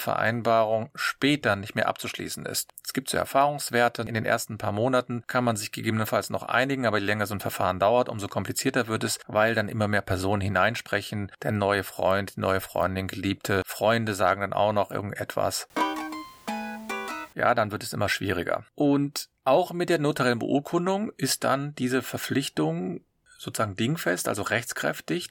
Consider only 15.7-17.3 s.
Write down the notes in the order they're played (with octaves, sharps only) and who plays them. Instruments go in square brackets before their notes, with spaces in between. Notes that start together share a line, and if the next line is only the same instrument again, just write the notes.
[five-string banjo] D#4 A#5 B5 [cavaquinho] G4 B4 C#5
[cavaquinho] G5 A5 C#6
C6
[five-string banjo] A3 [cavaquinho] B4 G#5
[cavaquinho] G4 B4 C#5
D#4 B4 E5